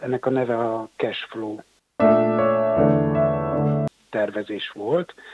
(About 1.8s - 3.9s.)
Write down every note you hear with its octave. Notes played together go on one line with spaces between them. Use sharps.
A#2 A3 D4 E5
C#5
E2 D3 A3 D4
E5
D3 A3 D4